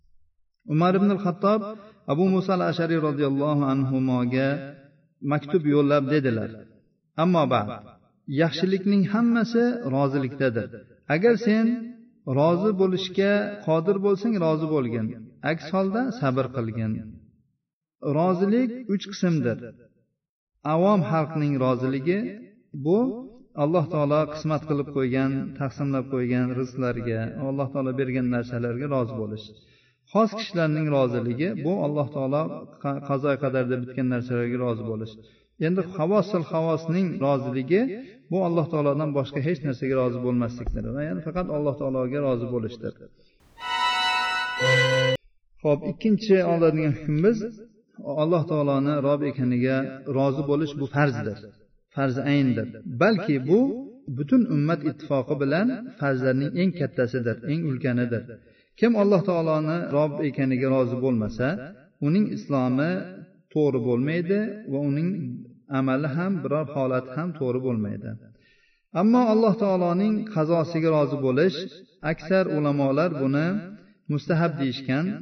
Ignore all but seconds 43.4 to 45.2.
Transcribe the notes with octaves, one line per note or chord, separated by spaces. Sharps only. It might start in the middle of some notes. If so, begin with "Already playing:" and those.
F#5 A#5 B5 E6 F#6
C3 B4 C5 F#6 B6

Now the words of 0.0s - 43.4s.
Umar ibn xattob abu muso al ashariy roziyallohu anhuga maktub yo'llab dedilar. Ammo ba'd yaxshilikning hammasi rozilikdadir. Agar sen rozi bo'lishga qodir bo'lsang rozi bo'lgin. Aks holda sabr qilgin. Rozilik uch qismdir. Avom xalqning roziligi bu alloh taolo qismat qilib qo'ygan taqsimlab qo'ygan rizqlarga alloh taolo bergan narsalarga rozi bo'lish. Xos kishilarning roziligi bu alloh taolo qazo qadarda bitgan narsalarga rozi bo'lish. Endi havosil havosning roziligi bu alloh taolodan boshqa hech narsaga rozi bo'lmaslikdir va ya'ni faqat alloh taologa rozi bo'lishdir.